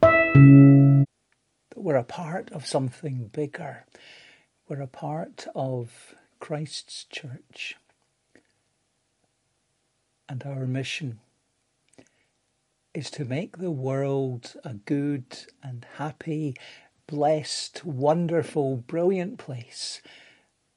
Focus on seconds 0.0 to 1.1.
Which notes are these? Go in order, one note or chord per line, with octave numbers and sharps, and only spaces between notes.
E5
C#3